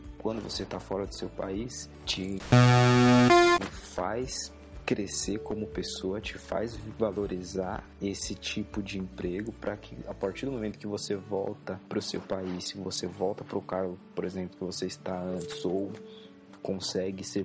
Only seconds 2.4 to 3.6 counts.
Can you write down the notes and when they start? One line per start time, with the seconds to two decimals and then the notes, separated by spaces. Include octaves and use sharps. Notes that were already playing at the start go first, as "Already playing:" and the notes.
2.52 B2
3.30 F4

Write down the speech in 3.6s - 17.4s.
faz crescer como pessoa, te faz valorizar esse tipo de emprego para que a partir do momento que você volta para o seu país, se você volta para o cargo, por exemplo, que você está antes ou consegue ser